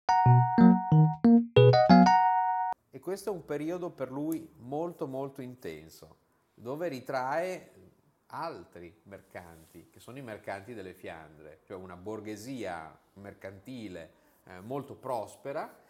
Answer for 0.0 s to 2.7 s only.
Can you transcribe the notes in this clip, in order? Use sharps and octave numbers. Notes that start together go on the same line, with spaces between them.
F#5 A#5
B2
F#3 A#3
D#3
A#3
B2 G#4 B4
D#5 F#5
F#3 B3 F5 G#5
F#5 A#5